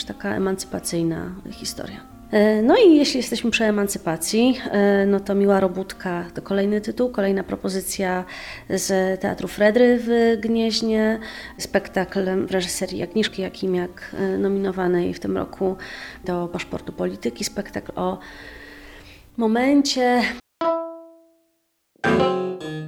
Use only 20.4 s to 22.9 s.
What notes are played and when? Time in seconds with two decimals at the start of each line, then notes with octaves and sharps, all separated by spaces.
20.61 E4
22.04 E2 A2 C#3 E3 F#3 G5
22.20 C4
22.61 D#3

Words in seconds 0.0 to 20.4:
taka emancypacyjna historia. E, no i jeśli jesteśmy przy emancypacji, e, no to Miła Robótka to kolejny tytuł, kolejna propozycja z Teatru Fredry w Gnieźnie, spektakl w reżyserii Agnieszki Jakimiak, e, nominowanej w tym roku do Paszportu Polityki, spektakl o momencie,